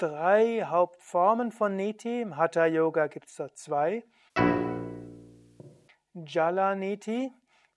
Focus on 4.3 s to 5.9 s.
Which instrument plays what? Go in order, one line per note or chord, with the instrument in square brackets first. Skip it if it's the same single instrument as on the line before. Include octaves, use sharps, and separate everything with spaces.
[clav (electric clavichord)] A#1 E4 F#4 E5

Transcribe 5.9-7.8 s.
Jala Neti.